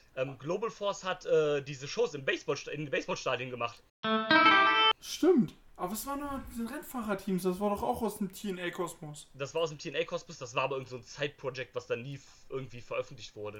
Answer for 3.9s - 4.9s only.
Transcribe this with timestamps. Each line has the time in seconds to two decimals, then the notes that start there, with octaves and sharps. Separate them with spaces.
4.04 A3
4.31 D#4
4.35 E4
4.46 A4
4.51 G4
4.66 A4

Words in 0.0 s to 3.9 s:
Ähm, Global Force hat äh, diese Shows im Baseball, in den Baseballstadien gemacht.